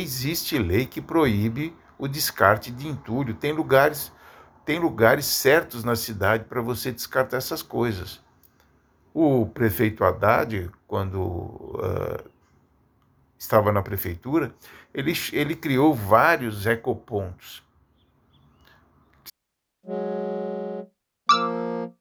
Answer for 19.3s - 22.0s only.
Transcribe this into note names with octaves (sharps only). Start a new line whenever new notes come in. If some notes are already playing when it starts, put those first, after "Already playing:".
F#3 G#3
F3 A#3 D6 E6 F6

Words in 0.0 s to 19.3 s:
existe lei que proíbe o descarte de entulho. Tem lugares tem lugares certos na cidade para você descartar essas coisas. O prefeito Haddad, quando uh, estava na prefeitura, ele, ele criou vários ecopontos, que